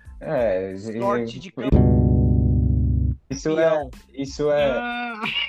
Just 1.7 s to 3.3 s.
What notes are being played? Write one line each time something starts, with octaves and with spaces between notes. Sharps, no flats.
C#2 G2 B2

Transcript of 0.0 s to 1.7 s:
É, Sorte de campeão.